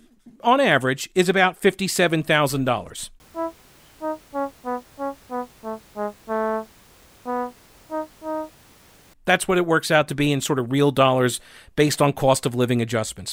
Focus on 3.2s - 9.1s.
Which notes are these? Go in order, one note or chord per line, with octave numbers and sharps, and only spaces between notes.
E4
D#4
C#4
B3
C#4
B3
A3
G#3
A3
B3
D#4
D#4